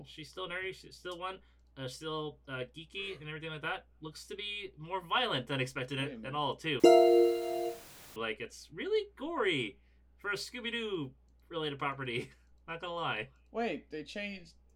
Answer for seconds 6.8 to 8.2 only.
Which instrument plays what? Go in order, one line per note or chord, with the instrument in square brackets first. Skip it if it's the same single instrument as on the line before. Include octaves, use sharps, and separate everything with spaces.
[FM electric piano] F4 A#4 E5 F5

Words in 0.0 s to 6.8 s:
she's still nerdy, she's still one, uh, still uh, geeky and everything like that. Looks to be more violent than expected Wait at, at all too.